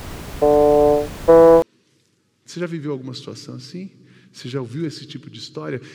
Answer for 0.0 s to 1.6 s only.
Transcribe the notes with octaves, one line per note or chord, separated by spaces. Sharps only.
D3
E3